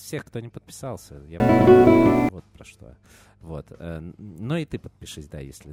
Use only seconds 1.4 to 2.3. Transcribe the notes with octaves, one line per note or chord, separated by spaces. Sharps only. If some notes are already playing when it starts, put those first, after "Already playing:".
Already playing: B2 A3 C#4
E4
E4
F#4
E4
D4